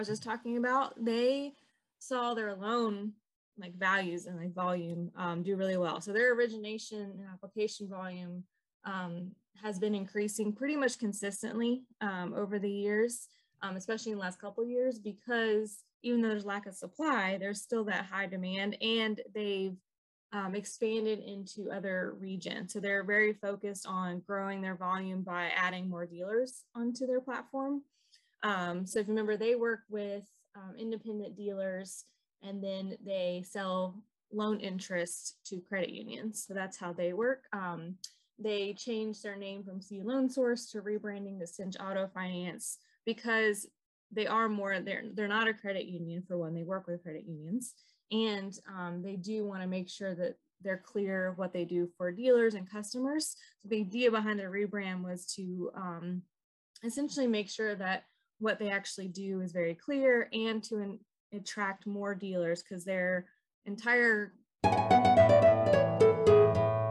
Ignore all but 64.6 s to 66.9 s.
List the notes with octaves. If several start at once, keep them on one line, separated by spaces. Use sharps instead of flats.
A2 G#5
F#5
G#5
B3 F#5
F#5
A2 E5
D5
A2 E5
D5
E3 C#5
E3 A4
A2 G#4
A2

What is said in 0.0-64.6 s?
was just talking about. They saw their loan like values and like volume um, do really well. So their origination and application volume um, has been increasing pretty much consistently um, over the years, um, especially in the last couple years, because even though there's lack of supply, there's still that high demand and they've um, expanded into other regions. So they're very focused on growing their volume by adding more dealers onto their platform. Um, so if you remember, they work with um, independent dealers and then they sell loan interest to credit unions. So that's how they work. Um, they changed their name from CU Loan Source to rebranding to Cinch Auto Finance because they are more they're they're not a credit union for one they work with credit unions and um, they do want to make sure that they're clear what they do for dealers and customers so the idea behind the rebrand was to um, essentially make sure that what they actually do is very clear and to in, attract more dealers because their entire